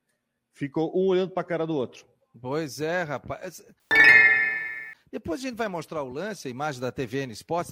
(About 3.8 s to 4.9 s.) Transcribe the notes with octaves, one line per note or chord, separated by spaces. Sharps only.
A6 A#6 C7 C#7 D#7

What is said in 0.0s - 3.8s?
ficou um olhando para a cara do outro. Pois é, rapaz.